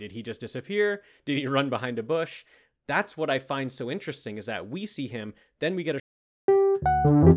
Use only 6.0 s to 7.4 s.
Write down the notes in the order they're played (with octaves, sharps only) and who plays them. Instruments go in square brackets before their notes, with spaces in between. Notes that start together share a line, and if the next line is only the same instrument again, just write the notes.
[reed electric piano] G4
D2 F#5
[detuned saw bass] D3
[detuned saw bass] F2 [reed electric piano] E3 G4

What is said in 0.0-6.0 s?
Did he just disappear? Did he run behind a bush? That's what I find so interesting is that we see him, then we get a